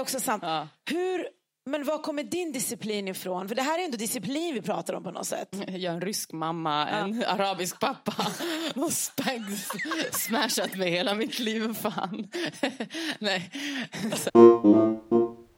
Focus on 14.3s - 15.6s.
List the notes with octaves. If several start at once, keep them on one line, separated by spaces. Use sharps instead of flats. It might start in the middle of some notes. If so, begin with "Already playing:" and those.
A#2
G#2
A2
A#2